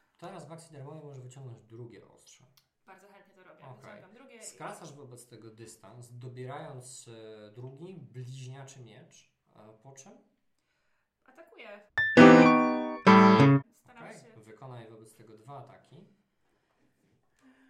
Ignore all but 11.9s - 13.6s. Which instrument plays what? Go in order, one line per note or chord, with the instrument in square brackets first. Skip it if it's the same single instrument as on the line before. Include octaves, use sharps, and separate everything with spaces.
[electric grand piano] A6
[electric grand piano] E3 C4 [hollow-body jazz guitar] B3 D#4 G4
[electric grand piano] C#6 D7
[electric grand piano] A2 A4 B5 [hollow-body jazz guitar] G3
[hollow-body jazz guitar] C#3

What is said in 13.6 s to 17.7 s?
Staram Okej, się. Wykonaj wobec tego dwa ataki.